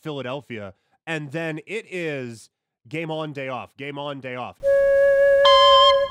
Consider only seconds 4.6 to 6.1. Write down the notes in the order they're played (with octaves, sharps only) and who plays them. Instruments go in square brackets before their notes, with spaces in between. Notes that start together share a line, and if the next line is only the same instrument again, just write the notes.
[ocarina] C#5
[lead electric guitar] C6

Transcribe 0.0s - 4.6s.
Philadelphia, and then it is game on, day off, game on, day off.